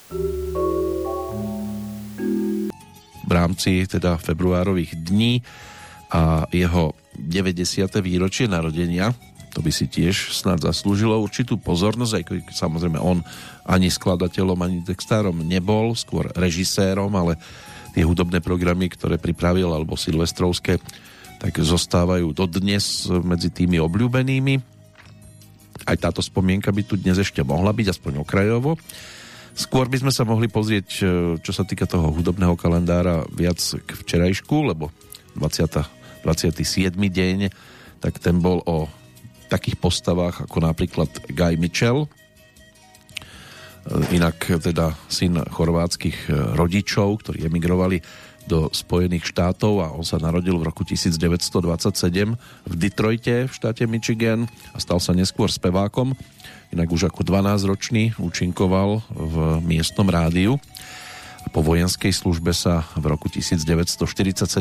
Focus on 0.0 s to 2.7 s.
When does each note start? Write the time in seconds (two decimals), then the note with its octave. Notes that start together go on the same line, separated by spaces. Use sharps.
0.10 D2 E3 F#4 G4
0.55 E4 F#4 G#4 C5 D5 C#6
1.05 C#5 E5 G5 C#6
1.29 A2 G#3
2.18 G#3 B3 D4 E4 F#4